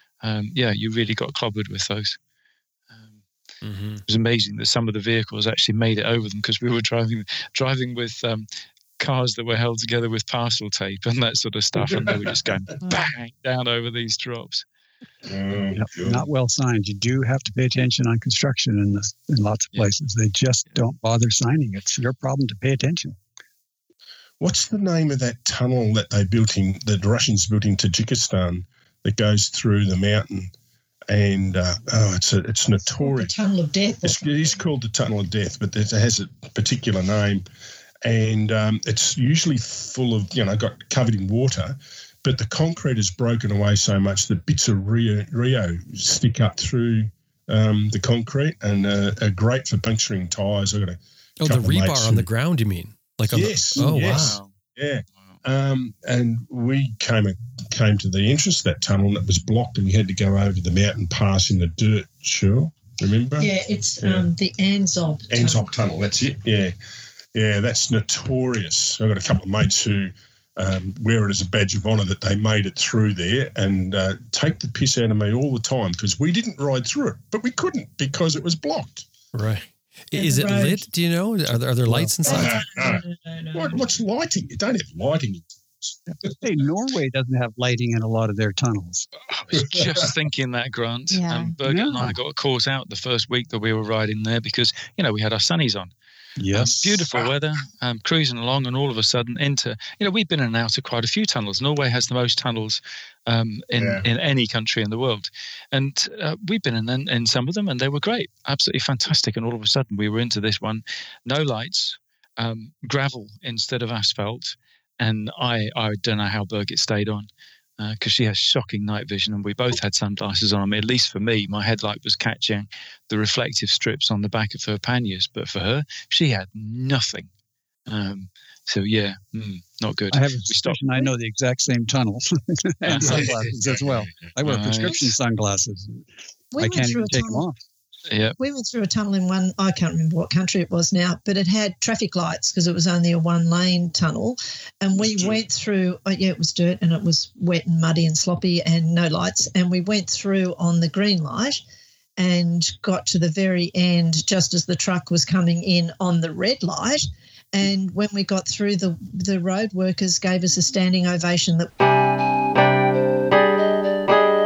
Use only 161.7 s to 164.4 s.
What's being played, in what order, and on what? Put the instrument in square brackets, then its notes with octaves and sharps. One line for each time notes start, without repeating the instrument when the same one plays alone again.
[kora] C3 G3 D4 [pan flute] G#5
[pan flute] G#5
[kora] C3 G3 D4 [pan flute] G5
[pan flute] C5
[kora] G3 D4 G#4 [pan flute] D5
[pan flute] D#5
D5
[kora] G3 D4 G#4 [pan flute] D#5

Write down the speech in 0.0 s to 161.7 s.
um, yeah, you really got clobbered with those. Um, Mm-hmm. it was amazing that some of the vehicles actually made it over them because we were driving driving with um, cars that were held together with parcel tape and that sort of stuff, and they were just going bang down over these drops. Oh, Yep, Not well signed. You do have to pay attention on construction in this, in lots of Yeah. places. They just don't bother signing. It's your problem to pay attention. What's the name of that tunnel that they built in? The Russians built in Tajikistan that goes through the mountain, and uh, oh, it's a, it's The notorious. tunnel of death. It's, it is called the Tunnel of Death, but it has a particular name, and um, it's usually full of you know got covered in water, but the concrete is broken away so much that bits of reo, reo stick up through um, the concrete and uh, are great for puncturing tyres. I've got a Oh, the rebar on who- the ground, you mean? Like on Yes, The, oh, yes. wow. yeah. Um, and we came came to the entrance of that tunnel and it was blocked, and we had to go over the mountain pass in the dirt. Sure, remember? Yeah, it's Yeah. um, the Anzob. tunnel. Anzob Tunnel. That's it. Yeah, yeah. That's notorious. I've got a couple of mates who um, wear it as a badge of honour that they made it through there and uh, take the piss out of me all the time because we didn't ride through it, but we couldn't because it was blocked. Right. And Is it road- lit? Do you know? Are there, are there lights inside? No, no. no, no, no, What, what's lighting? You don't have lighting. Hey, Norway doesn't have lighting in a lot of their tunnels. I was just thinking that, Grant. Yeah. Um, Birgit and I Yeah. got caught out the first week that we were riding there because, you know, we had our sunnies on. Um, beautiful weather, um, cruising along, and all of a sudden into, you know, we've been in and out of quite a few tunnels. Norway has the most tunnels um, in, Yeah. in any country in the world. And uh, we've been in, in some of them and they were great, absolutely fantastic. And all of a sudden we were into this one, no lights, um, gravel instead of asphalt. And I, I don't know how Birgit stayed on because she has shocking night vision, and we both had sunglasses on. I mean, at least for me, my headlight was catching the reflective strips on the back of her panniers, but for her, she had nothing. Um, so yeah, mm, not good. I have a We stopped. suspicion I know the exact same tunnels and sunglasses as well. I wear Right. prescription sunglasses. We I can't even a take them off. Yeah, We went through a tunnel in one, I can't remember what country it was now, but it had traffic lights because it was only a one lane tunnel. And we went through, oh, yeah, it was dirt and it was wet and muddy and sloppy and no lights. And we went through on the green light and got to the very end just as the truck was coming in on the red light. And when we got through, the the road workers gave us a standing ovation that